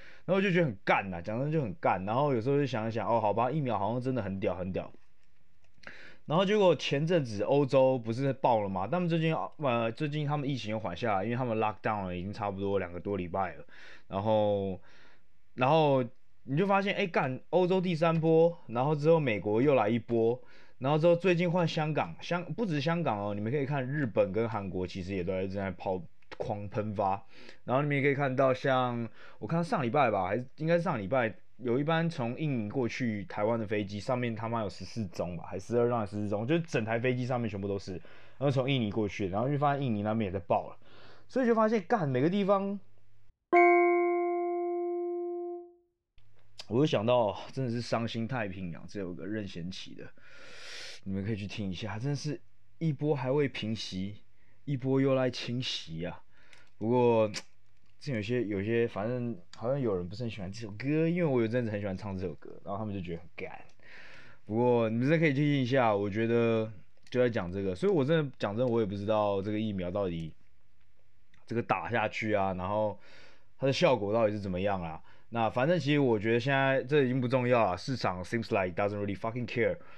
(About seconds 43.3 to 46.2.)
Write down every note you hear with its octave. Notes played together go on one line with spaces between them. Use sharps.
F4 F5 C7 C#7